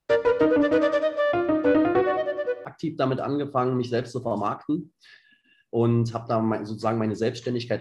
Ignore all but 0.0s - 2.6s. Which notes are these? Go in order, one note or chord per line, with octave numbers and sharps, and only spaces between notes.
A#4 D5
A#4 B4
D#4 A#4
B4
D4
D5
D#4 B4
D5
D5
D#5
D5
F4
D#4
D4 B4
D#4
F4
F#4 B4
D5
D#5
D5
D5
B4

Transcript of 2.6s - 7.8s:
aktiv damit angefangen, mich selbst zu vermarkten und habe da mein, sozusagen meine Selbstständigkeit